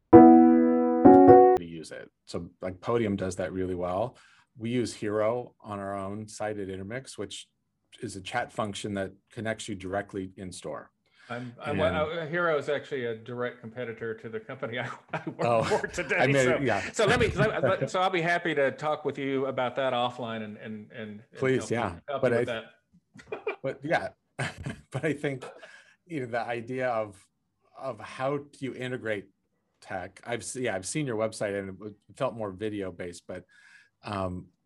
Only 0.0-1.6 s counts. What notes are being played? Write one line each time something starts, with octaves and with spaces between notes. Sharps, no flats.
B3 E4
C#4 F#4
F#4 B4